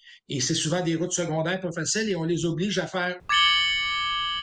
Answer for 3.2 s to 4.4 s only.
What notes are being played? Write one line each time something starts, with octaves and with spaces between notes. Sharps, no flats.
D6 G#6 A6 C#7 F#7 G7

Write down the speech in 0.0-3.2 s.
et c'est souvent des routes secondaires pas faciles et on les oblige à faire